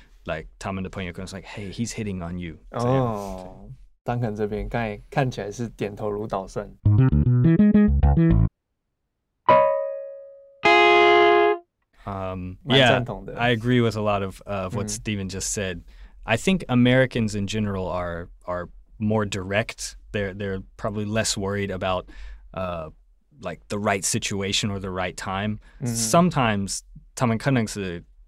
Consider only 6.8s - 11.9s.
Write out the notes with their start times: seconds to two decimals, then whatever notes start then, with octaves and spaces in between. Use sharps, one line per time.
6.85 G#2
6.98 C3
7.12 D2
7.26 B2
7.44 E3
7.59 G#3
7.74 G#3
7.88 C#2
8.03 C#2
8.17 E3
8.30 A1
9.49 C#5 D#5 B5
10.65 F4 G#4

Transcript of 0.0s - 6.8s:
Like 他们的朋友可能 like, "Hey, he's hitting on you." 哦，Duncan 这边刚才看起来是点头如捣蒜。